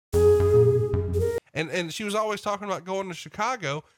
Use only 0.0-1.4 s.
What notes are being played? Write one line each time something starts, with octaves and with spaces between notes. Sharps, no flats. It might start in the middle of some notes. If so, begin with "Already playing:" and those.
F2 G#4
F#2
F#2
A#2
B2
G#2
F#2
F2
G#4
A#4